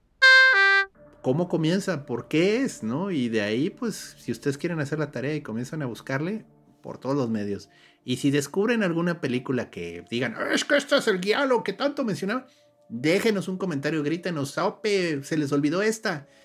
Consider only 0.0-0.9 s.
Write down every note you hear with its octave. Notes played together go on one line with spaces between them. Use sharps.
C5
G4